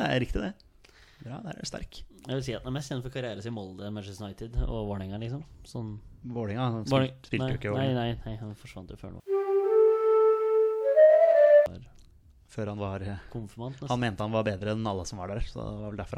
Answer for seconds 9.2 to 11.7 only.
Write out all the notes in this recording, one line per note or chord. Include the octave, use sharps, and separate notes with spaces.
G4
G4
A4
C#5
D#5
E5
E5
D#5
D5